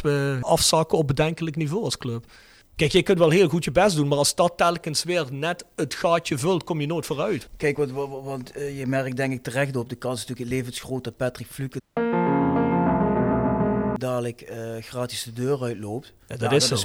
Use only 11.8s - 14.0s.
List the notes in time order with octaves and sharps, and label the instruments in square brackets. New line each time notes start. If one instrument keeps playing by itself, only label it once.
[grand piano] A#3
F3
C#3
F2
A#3
F3
C2
G#3
B2
C2
C2
G#3